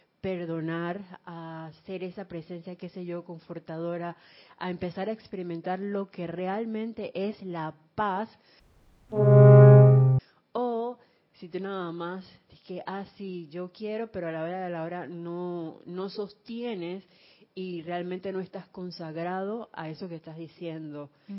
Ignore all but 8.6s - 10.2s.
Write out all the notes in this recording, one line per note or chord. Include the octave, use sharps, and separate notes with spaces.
C3 G#3